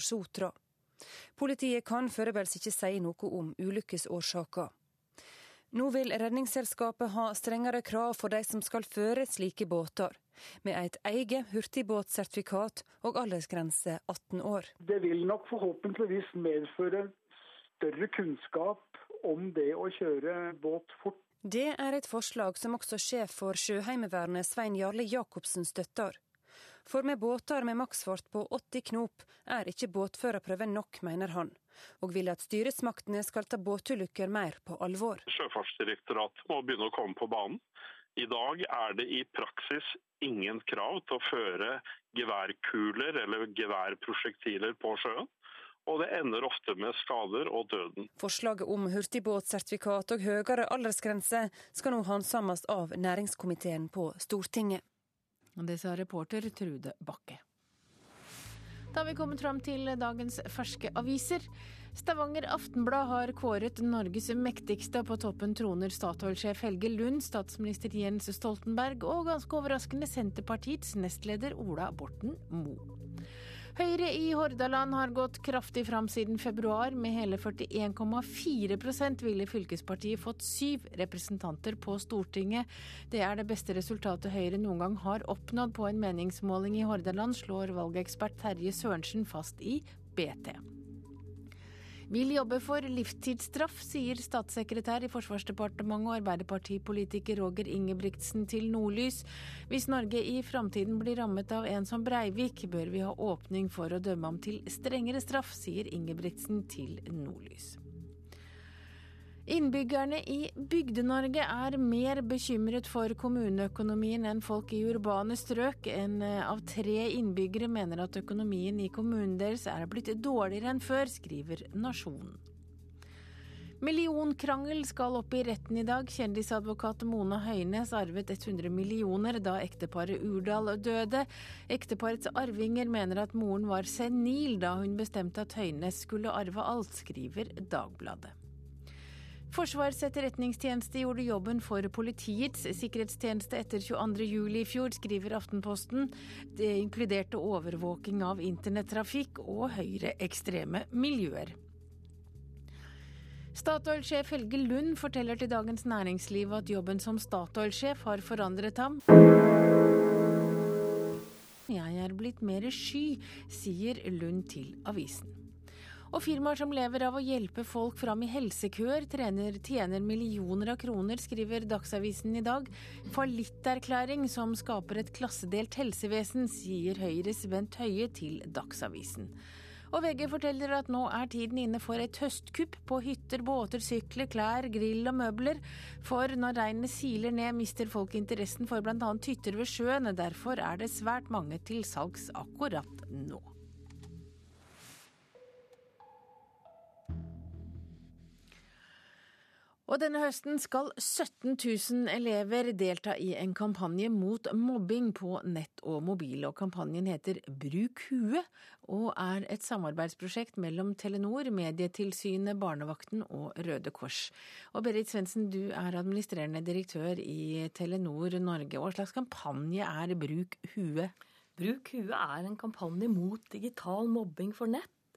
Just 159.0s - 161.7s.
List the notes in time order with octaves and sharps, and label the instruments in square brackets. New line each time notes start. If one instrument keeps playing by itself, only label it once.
[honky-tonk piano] E3 G#3 A3 C4 D#4